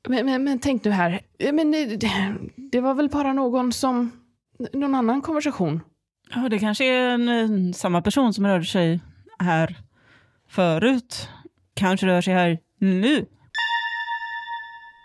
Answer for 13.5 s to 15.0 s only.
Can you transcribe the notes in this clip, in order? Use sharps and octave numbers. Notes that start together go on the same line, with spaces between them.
A#5 A6